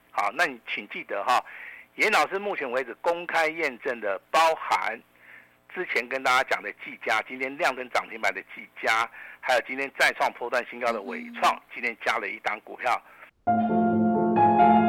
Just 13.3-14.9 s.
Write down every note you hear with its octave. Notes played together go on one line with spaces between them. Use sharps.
A2 F5
F3 A3
A2
F3 A3
A2 G#5
F3 A3 F5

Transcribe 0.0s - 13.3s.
好，那你请记得哈，严老师目前为止公开验证的，包含之前跟大家讲的技嘉，今天亮灯涨停板的技嘉，还有今天再创波段新高的伟创，今天加了一档股票，